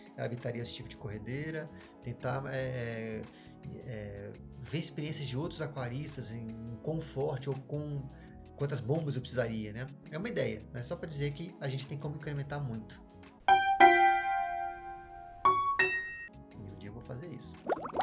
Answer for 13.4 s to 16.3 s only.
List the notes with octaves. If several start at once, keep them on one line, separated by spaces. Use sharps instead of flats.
G5
F4 G5 B6
C#6
A#6 E7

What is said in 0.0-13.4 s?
habitariam esse tipo de corredeira, tentar é, é, ver experiências de outros aquaristas em quão forte ou com quantas bombas eu precisaria, né? É uma ideia, né? Só para dizer que a gente tem como incrementar muito.